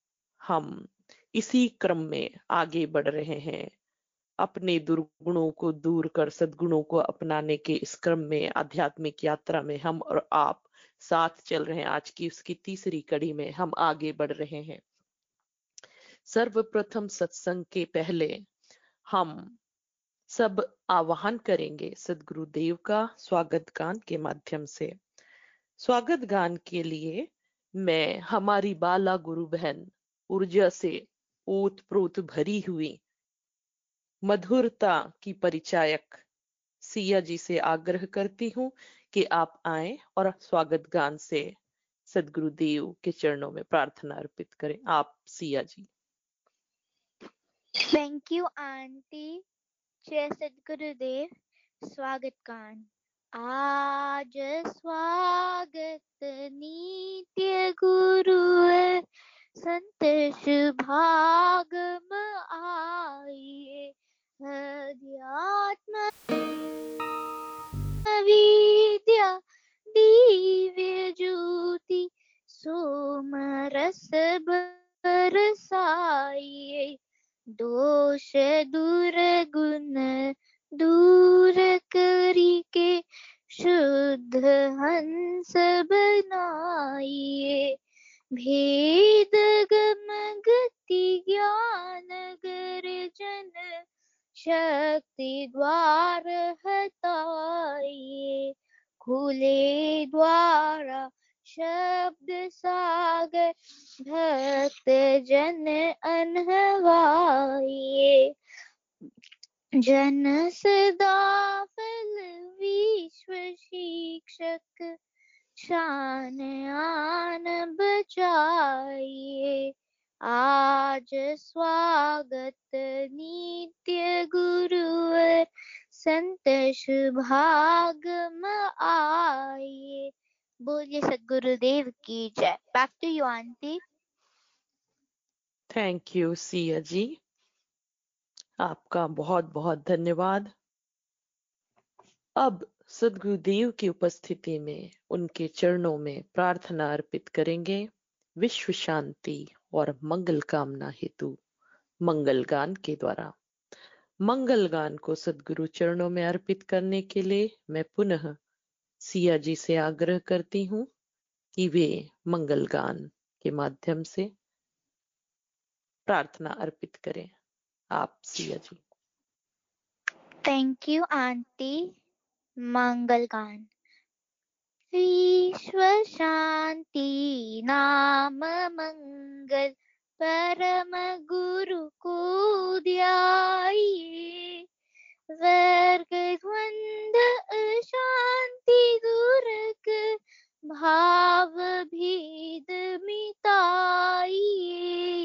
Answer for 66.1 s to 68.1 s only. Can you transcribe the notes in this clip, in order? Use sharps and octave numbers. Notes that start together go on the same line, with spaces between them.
A#3 D#4
A#5 D#6 E6
G1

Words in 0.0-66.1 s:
हम इसी क्रम में आगे बढ़ रहे हैं। अपने दुर्गुणों को दूर कर, सदगुणों को अपनाने के इस क्रम में, आध्यात्मिक यात्रा में हम और आप साथ चल रहे हैं। आज की उसकी तीसरी कड़ी में हम आगे बढ़ रहे हैं। सर्वप्रथम सत्संग के पहले हम सब आवाहन करेंगे सदगुरु देव का स्वागत गान के माध्यम से। स्वागत गान के लिए मैं, हमारी बाला गुरु बहन ऊर्जा से ओत प्रोत भरी हुई मधुरता की परिचायक। सिया जी से आग्रह करती हूँ कि आप आए और स्वागत गान से सदगुरु देव के चरणों में प्रार्थना अर्पित करें। आप, Siya ji. Thank you aunty जय सदगुरुदेव। स्वागत गान। आज स्वागत नित्य गुरु संत शुभागम आइए। अध्यात्म